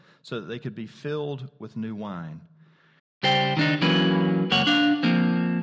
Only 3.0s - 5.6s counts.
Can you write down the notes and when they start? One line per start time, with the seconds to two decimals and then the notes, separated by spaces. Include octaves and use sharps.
3.23 C#3 G3 C5 G5
3.57 D#3 D4 D#4
3.82 E3 F#3 A#3 C#4 B4
4.51 C#2 F#2 A#3 C#5 F#5
4.67 D4 F5
5.03 F3 A#3 C4